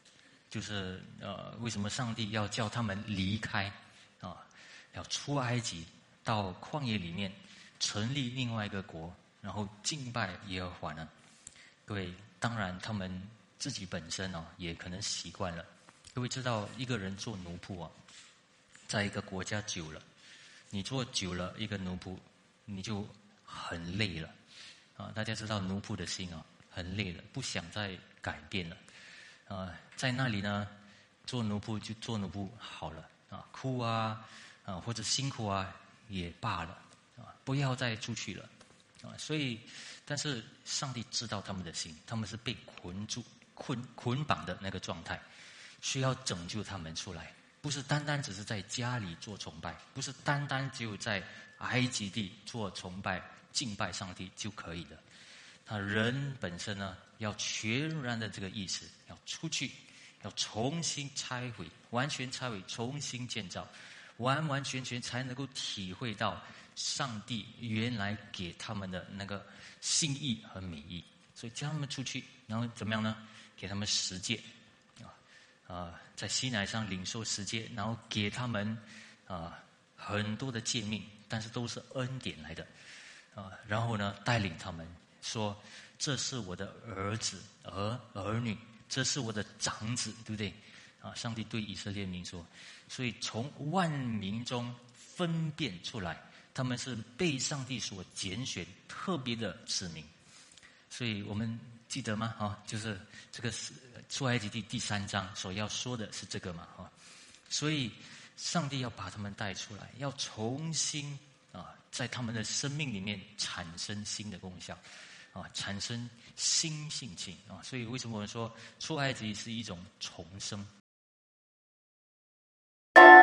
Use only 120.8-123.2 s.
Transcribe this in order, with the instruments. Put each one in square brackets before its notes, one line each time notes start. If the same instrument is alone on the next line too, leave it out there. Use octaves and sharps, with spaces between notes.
[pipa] D4 F4 E5 [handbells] F#5 A6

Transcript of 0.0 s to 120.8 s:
就是呃，为什么上帝要叫他们离开啊？要出埃及，到旷野里面成立另外一个国，然后敬拜耶和华呢？各位，当然他们自己本身哦，也可能习惯了。各位知道，一个人做奴仆啊，在一个国家久了。你做久了一个奴仆，你就很累了，啊！大家知道奴仆的心啊，很累了，不想再改变了，啊！在那里呢，做奴仆就做奴仆好了，啊，哭啊，啊或者辛苦啊也罢了，啊，不要再出去了，啊！所以，但是上帝知道他们的心，他们是被捆住、捆捆绑的那个状态，需要拯救他们出来。不是单单只是在家里做崇拜，不是单单只有在埃及地做崇拜、敬拜上帝就可以的。他人本身呢，要全然的这个意识，要出去，要重新拆毁，完全拆毁，重新建造，完完全全才能够体会到上帝原来给他们的那个心意和美意。所以叫他们出去，然后怎么样呢？给他们实践。啊，在西乃上领受世界，然后给他们啊很多的诫命，但是都是恩典来的啊。然后呢，带领他们说：“这是我的儿子儿儿女，这是我的长子，对不对？啊，上帝对以色列民说，所以从万民中分辨出来，他们是被上帝所拣选特别的子民。所以我们记得吗？啊，就是这个是出埃及记第三章所要说的是这个嘛？哈，所以上帝要把他们带出来，要重新啊，在他们的生命里面产生新的功效。啊，产生新性情啊，所以为什么我们说出埃及是一种重生